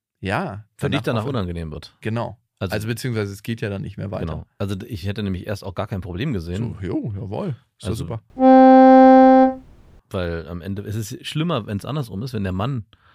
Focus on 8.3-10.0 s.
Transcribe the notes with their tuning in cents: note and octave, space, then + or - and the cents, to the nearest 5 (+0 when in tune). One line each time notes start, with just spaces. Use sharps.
C4 +0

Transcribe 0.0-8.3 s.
ja. Für dich danach aufhört. unangenehm wird. Genau. Also- Also, beziehungsweise es geht ja dann nicht mehr weiter. Genau. Also ich hätte nämlich erst auch gar kein Problem gesehen. So, jo, jawohl. Ist ja also, super.